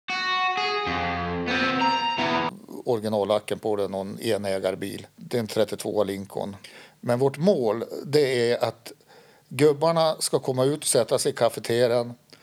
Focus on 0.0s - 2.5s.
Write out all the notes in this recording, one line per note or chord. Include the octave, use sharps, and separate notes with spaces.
F#4
G#4
F2
B3 C4
A#5
E3 B3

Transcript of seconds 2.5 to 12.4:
originallacken på den, någon enägarbil. Det är en 32 Lincoln. Men vårt mål det är att gubbarna ska komma ut och sätta sig i kafeterian